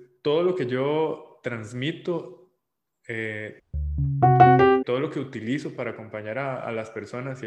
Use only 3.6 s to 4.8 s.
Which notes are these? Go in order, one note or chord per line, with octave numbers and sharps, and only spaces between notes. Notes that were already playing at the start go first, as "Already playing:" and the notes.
D2
C#3
C3 F#4
F#4
C4
G4